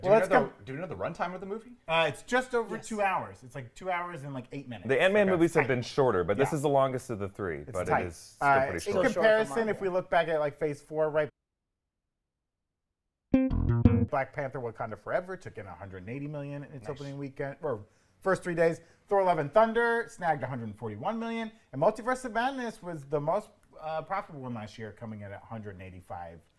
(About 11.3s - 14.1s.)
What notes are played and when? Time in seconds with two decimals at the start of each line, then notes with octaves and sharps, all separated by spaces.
13.34 C4
13.51 E1
13.69 A#2
13.85 F#2 A2 A#3 B3